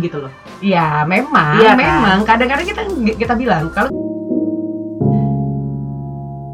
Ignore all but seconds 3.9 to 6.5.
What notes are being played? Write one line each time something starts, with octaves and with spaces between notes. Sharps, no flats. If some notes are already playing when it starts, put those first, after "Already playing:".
Already playing: A2 F#3 B3 D#4
A2 F#3 B3 D#4
C#2 C#3 F#3 A3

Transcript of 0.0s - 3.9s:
gitu loh. Ya memang, Iya kan? memang kadang-kadang kita kita bilang kalau